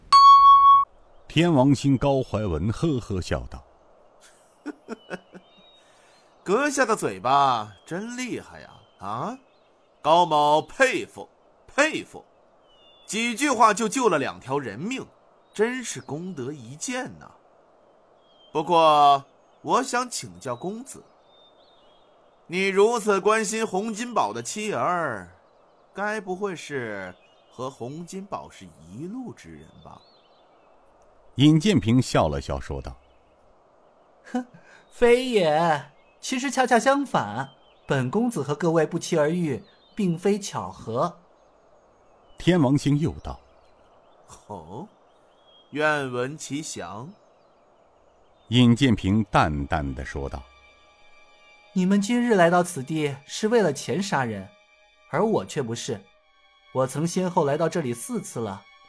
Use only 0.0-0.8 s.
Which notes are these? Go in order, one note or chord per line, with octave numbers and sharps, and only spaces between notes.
C#6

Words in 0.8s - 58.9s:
天王星高怀文呵呵笑道：“阁下的嘴巴真厉害呀！啊，高某佩服。”佩服，几句话就救了两条人命，真是功德一件呐。不过，我想请教公子，你如此关心洪金宝的妻儿，该不会是和洪金宝是一路之人吧？尹建平笑了笑，说道：“哼，非也。其实恰恰相反，本公子和各位不期而遇，并非巧合。”天王星又道：“哦，愿闻其详。”尹建平淡淡的说道：“你们今日来到此地是为了钱杀人，而我却不是。我曾先后来到这里四次了，